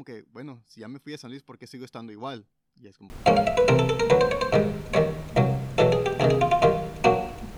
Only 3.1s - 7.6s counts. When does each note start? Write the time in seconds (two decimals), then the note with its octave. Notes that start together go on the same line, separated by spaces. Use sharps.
3.26 G#2 F3 A#3 C#4 F5
3.37 F5
3.47 E5
3.57 B4
3.68 C3 E3 A3 C4 A#4
3.79 A4
3.89 A4
4.00 A#4
4.10 D2 D3 F#3 B4
4.21 C5
4.31 C#5
4.41 C5
4.53 G#2 D#3 G3
4.94 D#2 D#3 G3 C#5
5.36 C2 A#2 F#3
5.78 E2 B2 F#3 A3 A4
5.92 G#4
6.06 G4
6.20 D2 C3 D#3 G#4
6.30 G#4
6.41 F4
6.52 F4
6.62 F#2 D#3 G3 F4
7.04 A#2 F#3 A#3 D4 F#4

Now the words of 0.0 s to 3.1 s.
que, bueno, si ya me fui a San Luis, ¿por qué sigo estando igual? Y es como